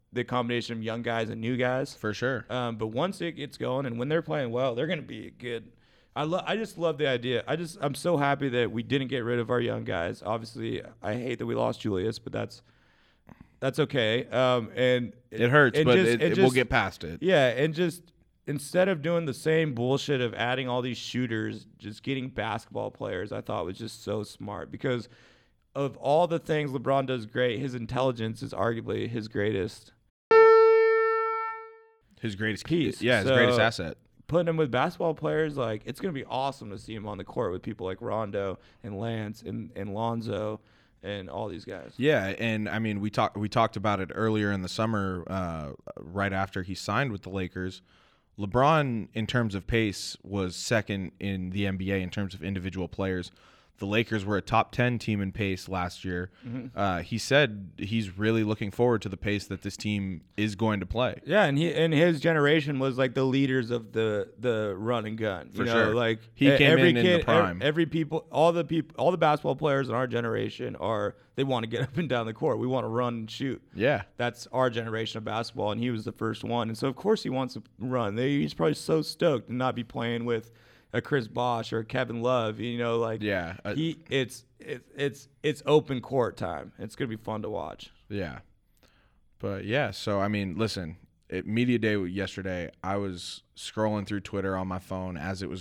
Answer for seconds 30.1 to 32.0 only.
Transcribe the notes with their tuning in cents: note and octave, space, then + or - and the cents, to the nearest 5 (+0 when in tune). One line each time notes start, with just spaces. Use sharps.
A4 +25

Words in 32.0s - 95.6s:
His greatest Piece. Yeah, his greatest asset. Putting him with basketball players, like it's gonna be awesome to see him on the court with people like Rondo and Lance and, and Lonzo and all these guys. Yeah, and I mean we talked we talked about it earlier in the summer, uh, right after he signed with the Lakers. LeBron, in terms of pace, was second in the NBA in terms of individual players. The Lakers were a top 10 team in pace last year. Mm-hmm. Uh, he said he's really looking forward to the pace that this team is going to play. Yeah, and he and his generation was like the leaders of the the run and gun. You For know, sure. like He e- came every in in the kid, prime. Every, people, all the people, all the basketball players in our generation are they want to get up and down the court. We want to run and shoot. Yeah. That's our generation of basketball, and he was the first one. And so, of course, he wants to run. They, he's probably so stoked to not be playing with a Chris Bosh or a Kevin Love. You know, like Yeah, uh, he it's it's it's it's open court time. It's gonna be fun to watch. Yeah. But yeah, so I mean, listen, at media day yesterday, I was scrolling through Twitter on my phone as it was